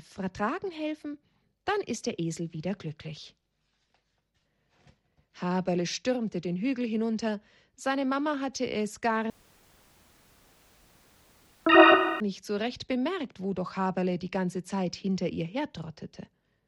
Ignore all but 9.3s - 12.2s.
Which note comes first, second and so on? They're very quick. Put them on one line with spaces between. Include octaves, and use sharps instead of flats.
E4 A#5 D#5 F#4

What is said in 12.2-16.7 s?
nicht so recht bemerkt, wo doch Haberle die ganze Zeit hinter ihr hertrottete.